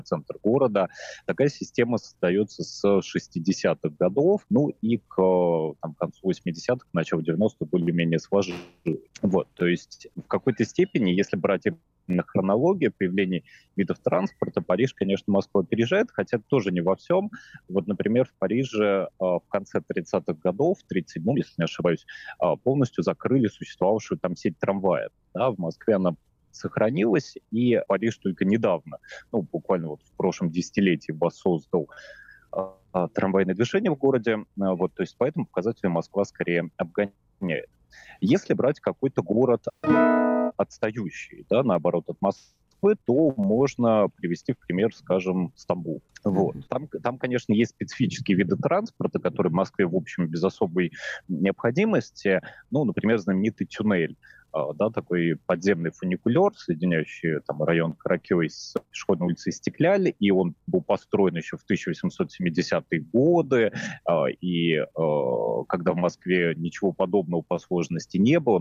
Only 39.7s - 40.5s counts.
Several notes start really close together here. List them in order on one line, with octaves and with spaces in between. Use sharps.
D#5 D#4 B3 A4 E5